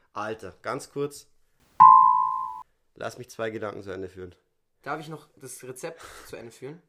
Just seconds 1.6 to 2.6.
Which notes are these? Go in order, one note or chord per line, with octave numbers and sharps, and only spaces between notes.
A5 B5 C6